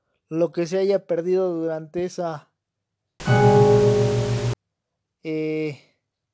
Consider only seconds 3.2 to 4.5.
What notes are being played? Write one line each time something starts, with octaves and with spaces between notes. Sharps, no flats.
A#1 B2 G3 G#3 C#6 F#6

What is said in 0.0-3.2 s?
lo que se haya perdido durante esa